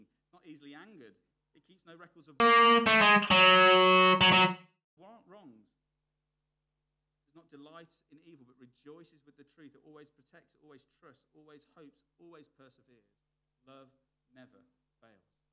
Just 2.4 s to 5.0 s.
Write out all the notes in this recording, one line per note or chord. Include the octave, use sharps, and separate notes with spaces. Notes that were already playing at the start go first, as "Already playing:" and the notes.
Already playing: A#3
A3
G#3
F#3
F#3
F#3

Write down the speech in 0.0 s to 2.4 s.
it's not easily angered, it keeps no records of